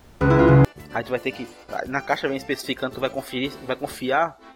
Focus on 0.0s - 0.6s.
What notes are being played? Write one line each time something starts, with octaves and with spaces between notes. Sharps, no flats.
C#2 B4
E4
F4
C#3 F#3